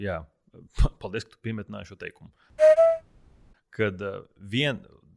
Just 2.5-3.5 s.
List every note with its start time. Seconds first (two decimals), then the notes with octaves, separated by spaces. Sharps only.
2.60 D#5
2.77 E5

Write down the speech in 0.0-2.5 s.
Jā, paldies, ka tu piemetināji šo teikumu.